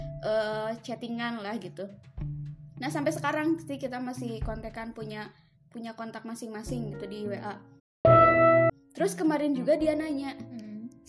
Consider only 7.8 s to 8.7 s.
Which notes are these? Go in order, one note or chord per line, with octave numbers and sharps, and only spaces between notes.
B2 E5